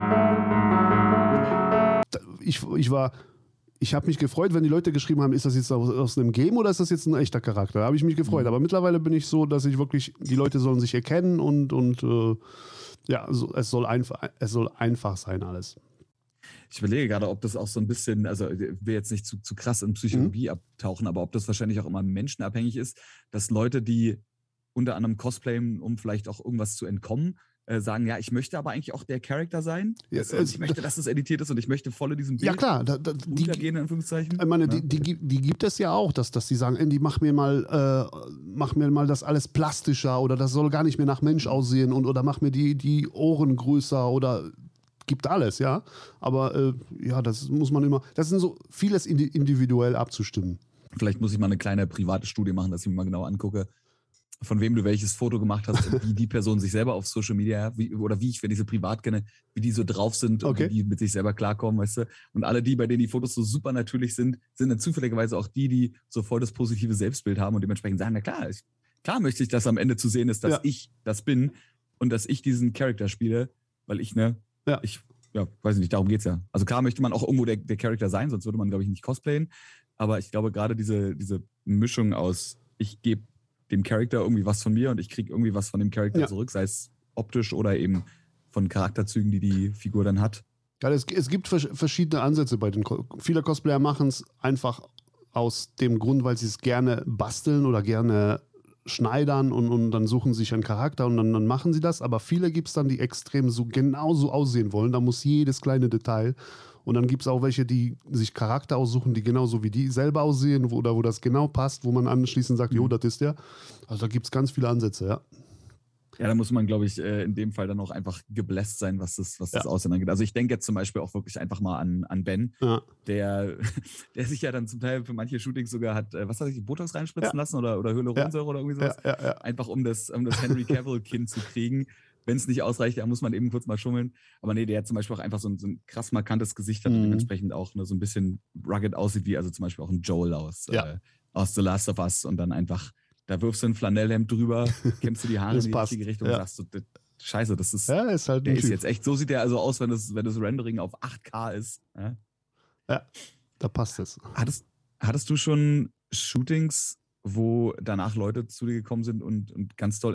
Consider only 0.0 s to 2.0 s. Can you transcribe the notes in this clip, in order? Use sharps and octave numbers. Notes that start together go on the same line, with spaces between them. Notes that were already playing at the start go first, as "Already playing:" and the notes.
Already playing: G#2 F#3
A3
A3
G#2
F#3
G#2
A3
C#3
F#3
A3